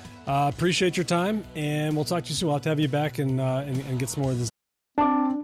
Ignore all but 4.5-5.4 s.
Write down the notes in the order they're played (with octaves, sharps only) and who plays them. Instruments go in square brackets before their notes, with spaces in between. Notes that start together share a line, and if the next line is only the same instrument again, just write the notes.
[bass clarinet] C4 [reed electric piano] D4 [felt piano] A5 D6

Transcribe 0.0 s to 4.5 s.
Uh, appreciate your time, and we'll talk to you soon. I'll have to have you back and, uh, and, and get some more of this